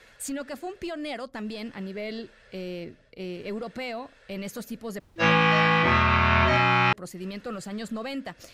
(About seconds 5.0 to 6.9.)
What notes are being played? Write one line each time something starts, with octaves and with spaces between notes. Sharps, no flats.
A2 E3 A3 C#4 C#5
D#5
E2 B2 F#3 A3 E5
B2 F#3 C#4 D#5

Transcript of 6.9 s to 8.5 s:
procedimiento en los años 90.